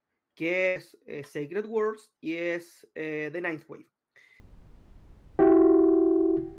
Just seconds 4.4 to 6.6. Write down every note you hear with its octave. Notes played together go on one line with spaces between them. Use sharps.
E4 F#4 G4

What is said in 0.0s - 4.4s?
que es eh, Sacred Words y es eh, The Ninth Wave.